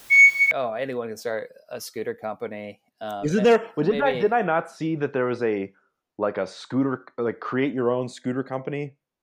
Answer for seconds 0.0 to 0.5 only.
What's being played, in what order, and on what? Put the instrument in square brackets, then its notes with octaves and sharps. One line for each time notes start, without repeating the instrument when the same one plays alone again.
[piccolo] C#7